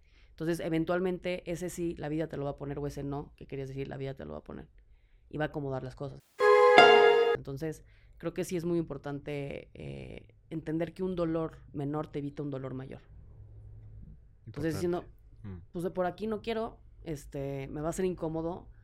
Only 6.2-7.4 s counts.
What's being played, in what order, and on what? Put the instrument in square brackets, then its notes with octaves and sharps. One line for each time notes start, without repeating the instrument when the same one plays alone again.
[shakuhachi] G#4 [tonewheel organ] B4 G#5 C6
[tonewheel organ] A#4 [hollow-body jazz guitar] F5